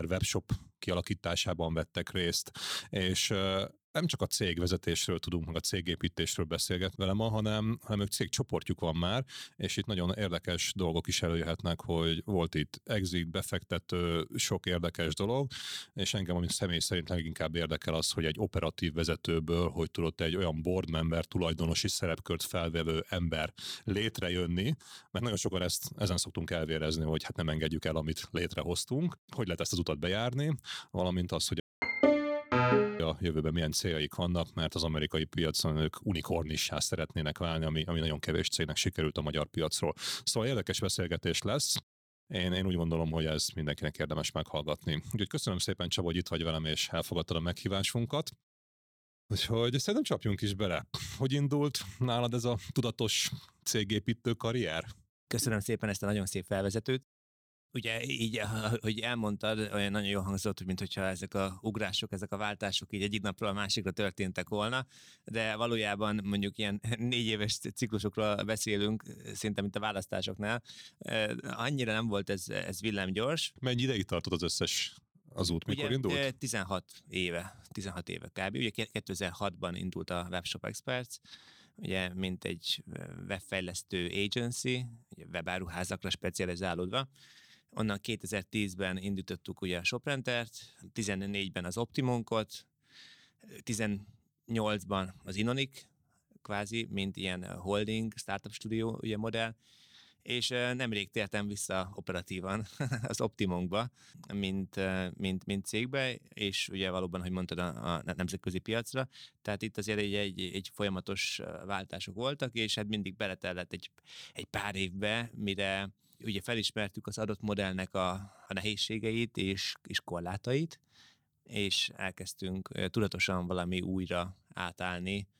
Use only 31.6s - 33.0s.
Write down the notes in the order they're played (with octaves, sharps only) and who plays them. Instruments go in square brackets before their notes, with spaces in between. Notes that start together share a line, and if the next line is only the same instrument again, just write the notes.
[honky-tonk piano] C7
D4
B2
G#3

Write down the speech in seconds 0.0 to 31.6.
webshop kialakításában vettek részt, és nem csak a cégvezetésről tudunk, meg a cégépítésről beszélget velem, hanem, hanem ők cégcsoportjuk van már, és itt nagyon érdekes dolgok is előjöhetnek, hogy volt itt exit, befektető, sok érdekes dolog, és engem, ami személy szerint leginkább érdekel az, hogy egy operatív vezetőből, hogy tudott egy olyan board member, tulajdonosi szerepkört felvevő ember létrejönni, mert nagyon sokan ezt ezen szoktunk elvérezni, hogy hát nem engedjük el, amit létrehoztunk, hogy lehet ezt az utat bejárni, valamint az, hogy